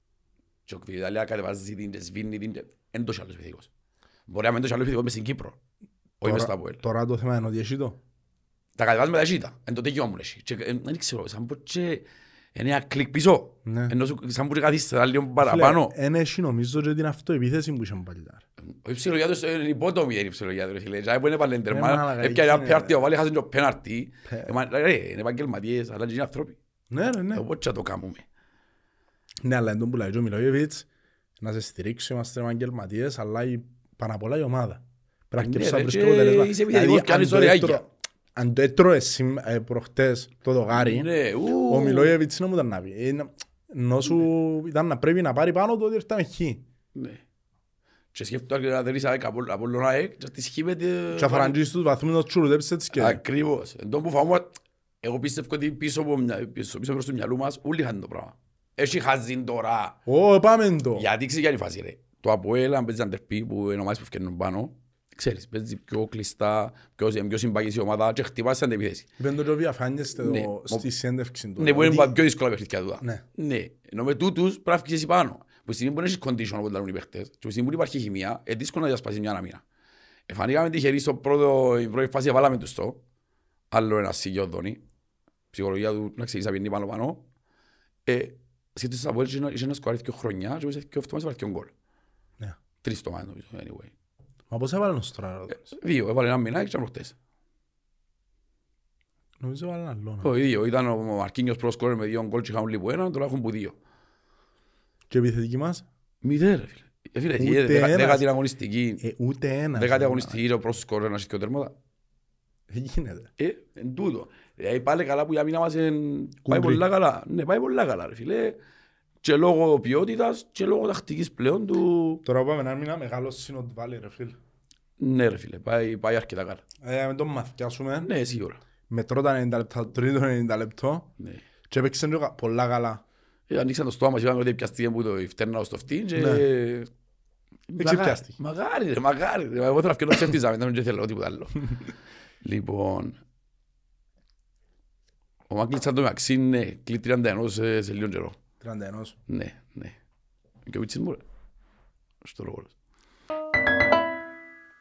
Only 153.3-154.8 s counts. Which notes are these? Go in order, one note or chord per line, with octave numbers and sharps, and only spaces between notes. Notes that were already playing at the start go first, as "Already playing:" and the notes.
Already playing: D#4
B6
G#6
B6
E4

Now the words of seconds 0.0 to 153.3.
Και ο Ιταλία κατεβάζει την, και σβήνει την, και εν τόσο άλλος επιθετικός. Μπορεί να μην τόσο άλλος επιθετικός μες στην Κύπρο. Όχι μες στα Τώρα- ΑΠΟΕΛ. Τώρα το θέμα είναι ότι έχει το. Τα κατεβάζεις με τα ζήτα. Εν τότε γιο μου εσύ. Και, ε, Δεν ξέρω, σαν πω και είναι ένα κλικ πίσω. Ναι. Ενώ σου- σαν που και καθίστε λίγο παραπάνω. Εν έχει νομίζω και την αυτοεπίθεση που είχαν παλιά. Ο υψηλογιάτος είναι υπότομη είναι υψηλογιάτος. ρε φίλε. Και που είναι Ε, παλέντερμα. μάλακα, Έπιανε ένα εκείνη, πέναρτι, ο βάλει χάσαν και ο πέναρτι. Πε. Ε, μα, ρε, Είναι επαγγελματίες, αλλά και είναι άνθρωποι. Ναι, ρε, ναι. Οπότε θα το κάνουμε. Ναι, αλλά εν τω που λέει και ο Μιλόγεβιτς, να σε στηρίξει, είμαστε επαγγελματίες, αλλά η- πάνω απ' όλα η ομάδα. Πρέπει να Ναι, αρκεψεις να ρε, βρεις και το αποτέλεσμα. είσαι επιθετικός Δηλαδή, και κάνεις αν το ωραία έτρωε- άγια. Αν το έτρωε σήμ- ε, προχτές το δογάρι, Ναι, ου. ο Μιλόγεβιτς να μου ήταν να πει. Ε, να- Ενώ σου ήταν να πρέπει να πάρει πάνω το ότι ήρθαμε χ. Ναι. Και σκέφτομαι να δερείς ΑΕΚ από από όλον ΑΕΚ και στη σχή με τη- Και αφαραντζείς τους βαθμούς να τσουρουδέψεις έτσι και... Ακριβώς. Εν τω που φάμε, εγώ πιστεύω ότι πίσω, από, μια- πίσω, πίσω προς το μυαλό μας όλοι είχαν το πράγμα. Έχει χαζίν τώρα. Ω, πάμε το. Γιατί ξέρει ποια είναι η φάση ρε. Το Αποέλ, αν παίζεις αντερπή που είναι ομάδες που φτιάχνουν πάνω, ξέρεις, παίζει πιο κλειστά, πιο, πιο συμπαγής η ομάδα και χτυπάς σαν επιθέση. Είπεν το και ο διαφάνειες Ναι, το- στη συνέντευξη του. Ναι, που είναι Ότι- πιο δύσκολα παιχνίδια τούτα. Ναι. Ναι. Ενώ με τούτους πρέπει να φύγεις εσύ πάνω. Που στη στιγμή που δεν έχεις condition όπως λαλούν οι παίχτες και που στη στιγμή που υπάρχει χημεία, είναι δύσκολο να διασπάσεις μια αναμήνα. Εφανήκαμε τυχεροί στο πρώτο, η πρώτη φάση βάλαμε το στο. Άλλο ένα σιγιόδονι. Ψυχολογία του να ξέρεις να πιένει πάνω πάνω. Ε, σκέφτεσαι στα πόλη είχε ένα σκοράρι δύο χρονιά και μέσα και αυτομάτως βάλει και γκολ. Ναι. Τρεις το μάτι νομίζω, anyway. Μα πώς έβαλαν ως τώρα, ρωτάς. Δύο, έβαλε ένα μηνάκι και προχτές. Νομίζω έβαλαν άλλο. Το ίδιο, ήταν ο Μαρκίνιος πρώτος σκόρερ με δύο γκολ και είχαν λίγο ένα, τώρα έχουν που δύο. Και η επιθετική μας, Μηδέν ρε φίλε. Ε, φίλε, Ούτε γίνεται δεκα- ένας. δέκατη αγωνιστική. ε, ούτε ένα. Δέκατη αγωνιστική είναι ο πρώτος σκόρερ να έχει και ο τέρματα. Δεν γίνεται. Ε, εν τούτο. Δηλαδή πάλι καλά που η αμήνα μας εν- πάει Κουμπρί. πολλά καλά. Ναι, πάει πολλά καλά ρε φίλε. Και λόγω ποιότητας και λόγω τακτικής πλέον του... Τώρα πάμε να μήνα μεγάλο σύνοτ βάλει ρε φίλ. Ναι ρε φίλε, πάει, πάει αρκετά καλά. Ε, με τον μαθιάσουμε. Ναι, σίγουρα. Με πρώτα 90 λεπτά, τρίτο 90 λεπτό. Ναι. Και έπαιξαν και κα- πολλά καλά. Ε, ανοίξαν το στόμα μας, είπαμε ότι πιαστήκε που το φτέρνα στο φτύν και... Ναι. Μαγάρι- Εξεπιάστηκε. Μαγάρι ρε, μαγάρι ρε. Εγώ θέλω να ψεύτιζα, μετά δεν θέλω τίποτα άλλο. Λοιπόν... Ο Μάγκλητς αν το μεταξύ είναι κλεί 31 σε, σε λίγο καιρό. 31. Ναι, ναι. Και ο Βίτσις μου ρε. Στο λόγο.